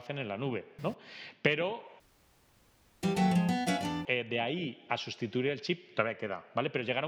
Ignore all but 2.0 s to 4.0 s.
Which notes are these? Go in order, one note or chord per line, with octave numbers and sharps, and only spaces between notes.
F2 E3 G3
D#2 F#3 A4 B4 E5 G5
F3 G#3
B3
C#4 B4 E5 F5
E2 D4 D5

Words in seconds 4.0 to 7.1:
eh, de ahí a sustituir el chip todavía queda, ¿vale? Pero llegará